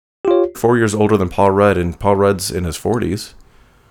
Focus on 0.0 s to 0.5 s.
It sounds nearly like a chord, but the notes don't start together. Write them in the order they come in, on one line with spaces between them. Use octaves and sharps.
G4 F4 C#5